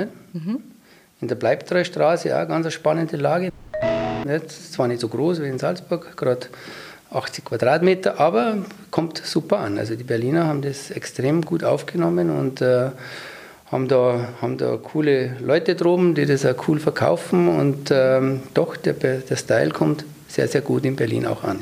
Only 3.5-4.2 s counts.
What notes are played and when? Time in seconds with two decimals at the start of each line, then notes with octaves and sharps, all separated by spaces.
3.74 D#5
3.82 A#2 A#3 E4 G#4 E5
4.03 F#5